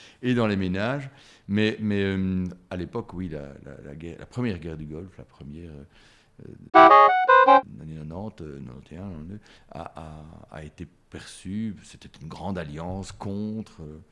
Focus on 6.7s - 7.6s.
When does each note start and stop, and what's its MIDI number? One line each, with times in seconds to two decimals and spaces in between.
6.75 6.87 64
6.75 6.87 67
6.75 6.87 78
6.90 7.07 68
6.90 7.07 73
6.90 7.07 75
7.08 7.24 78
7.28 7.43 71
7.28 7.43 72
7.47 7.57 61
7.47 7.57 72
7.47 7.57 79